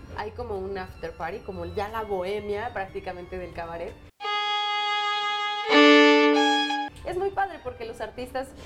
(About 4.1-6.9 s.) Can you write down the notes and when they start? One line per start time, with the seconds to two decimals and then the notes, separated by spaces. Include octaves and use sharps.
4.23 G#4
5.66 D4 A4
6.35 G#5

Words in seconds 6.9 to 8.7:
Es muy padre porque los artistas